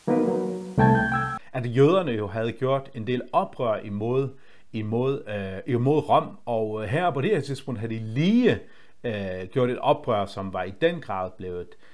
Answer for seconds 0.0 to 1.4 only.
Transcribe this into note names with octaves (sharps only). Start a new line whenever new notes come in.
F#3 A#3 B3 D#4 A#4 B4
F#3
C2 A3 G5 A5 G#6
G6
G5 E6 G#6